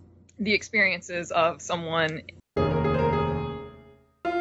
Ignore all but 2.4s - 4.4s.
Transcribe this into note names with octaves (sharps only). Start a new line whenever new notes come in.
F1 D#2 D#3 A#3 C#4 G#4
A#4
G#4
C5
A#4
G#4
F4